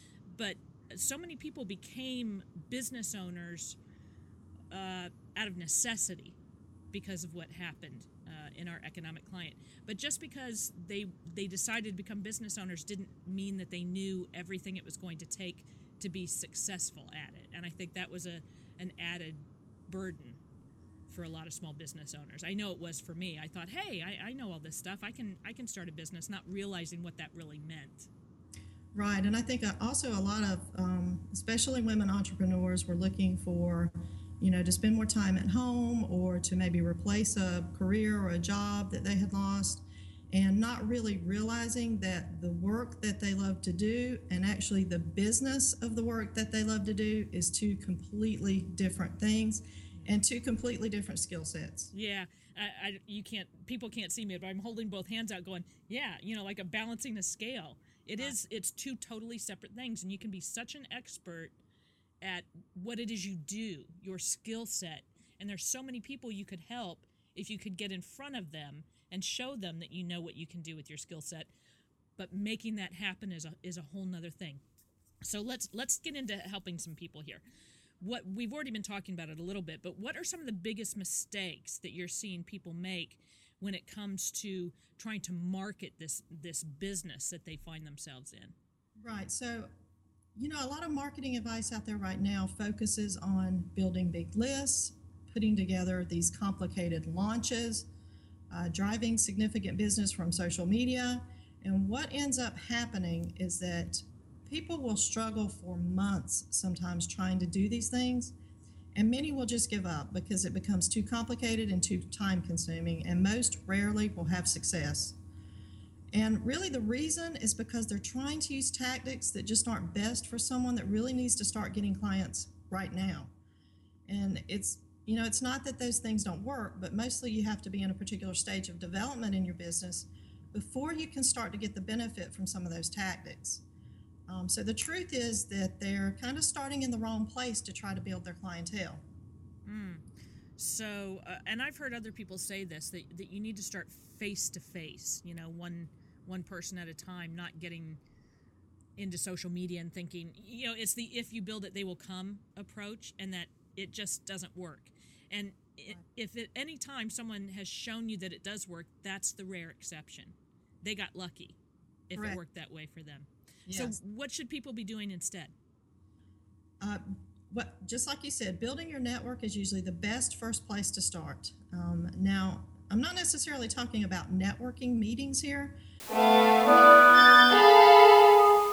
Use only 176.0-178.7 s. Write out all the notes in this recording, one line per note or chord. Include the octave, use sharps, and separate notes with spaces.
A3 B3 F5
B3 E4 D5
G6 A6
G#4 A4 F5 B5